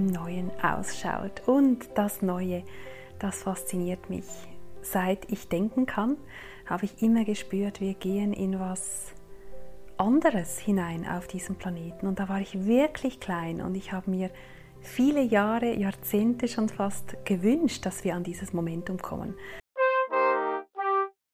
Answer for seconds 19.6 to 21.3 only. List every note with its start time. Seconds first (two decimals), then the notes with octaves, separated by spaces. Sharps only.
19.78 C5
20.11 A#3 D#4 G4 C5
20.78 G4